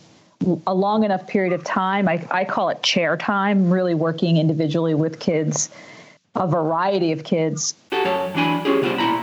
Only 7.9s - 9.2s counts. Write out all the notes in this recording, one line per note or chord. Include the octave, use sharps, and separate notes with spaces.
F#4 G4 A4
F#2 F#3 C#5 A5
E3 F#3 D4 G#5 B5
C#4 F4 G4 G#4
C3 G3 B3 F4 C5
B1 A#2 E4 A#5 B5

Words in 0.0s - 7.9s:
a long enough period of time. I, I call it chair time, really working individually with kids a variety of kids